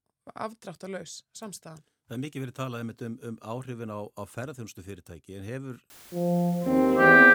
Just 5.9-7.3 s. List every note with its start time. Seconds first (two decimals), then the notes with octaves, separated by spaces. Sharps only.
6.13 F3
6.64 D#2 C4
6.98 E2 G4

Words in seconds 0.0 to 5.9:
afdráttalös samstæðan. Það er mikið verið talað einmitt um, um áhrifin á, á ferðarþjónustu fyrirtæki en hefur